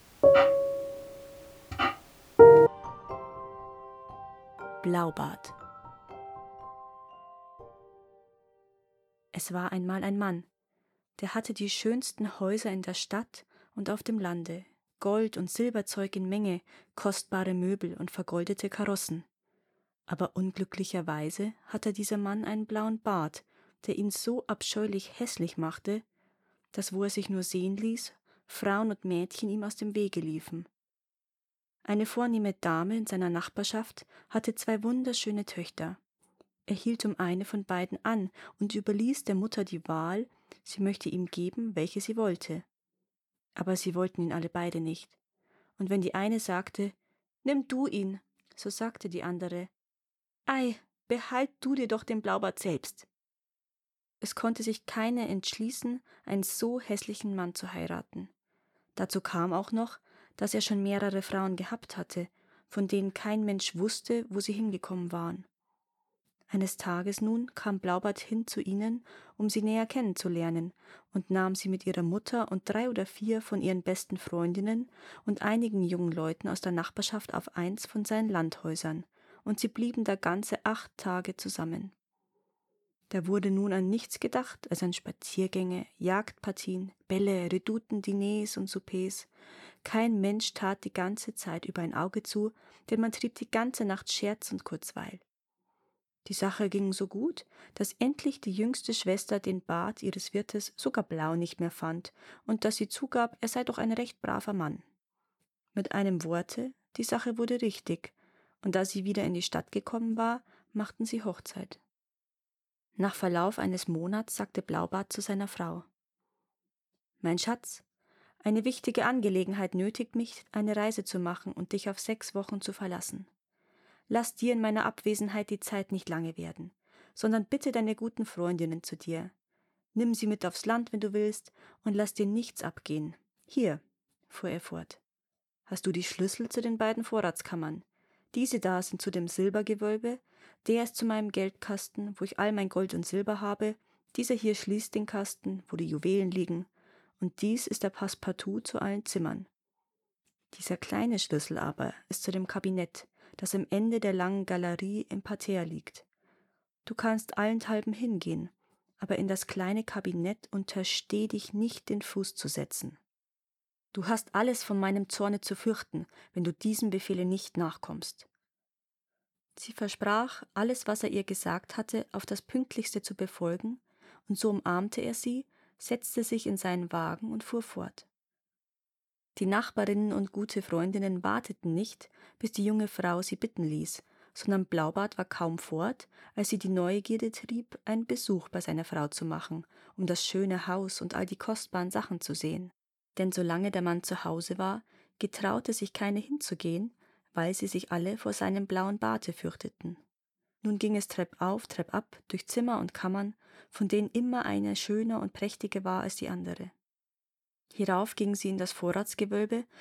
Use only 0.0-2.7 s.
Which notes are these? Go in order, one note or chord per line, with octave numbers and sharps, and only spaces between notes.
C#5
A#4